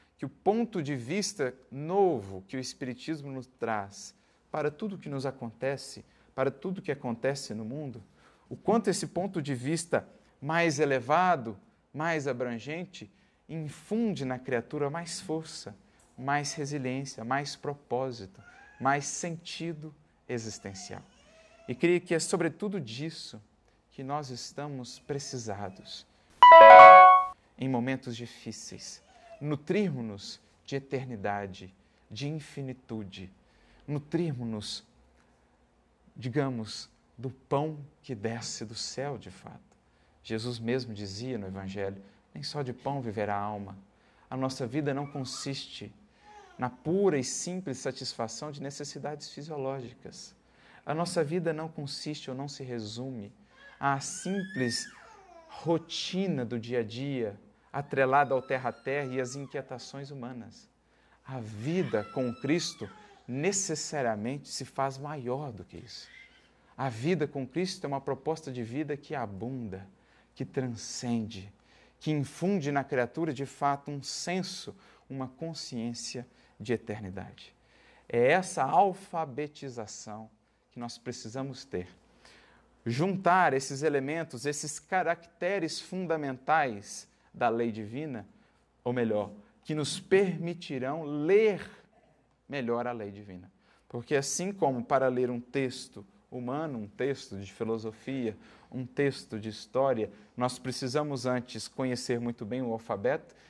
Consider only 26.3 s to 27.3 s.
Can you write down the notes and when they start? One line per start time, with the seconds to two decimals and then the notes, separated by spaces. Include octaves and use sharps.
26.43 B5
26.52 E5
26.61 C#5
26.70 F#5
26.79 C#6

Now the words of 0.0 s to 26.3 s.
que o ponto de vista novo que o Espiritismo nos traz para tudo que nos acontece, para tudo que acontece no mundo, o quanto esse ponto de vista mais elevado, mais abrangente, infunde na criatura mais força, mais resiliência, mais propósito, mais sentido existencial. E creio que é sobretudo disso que nós estamos precisados